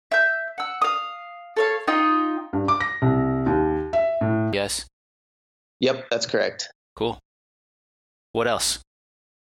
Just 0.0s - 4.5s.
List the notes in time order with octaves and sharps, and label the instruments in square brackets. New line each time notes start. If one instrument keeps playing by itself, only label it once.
[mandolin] E5 G6
F#5 E6
F5 D#6
A4 C#5 F5
D#4 F4 D#5 G5
[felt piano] G2
D6
A#6
C2
D#2
E5
A2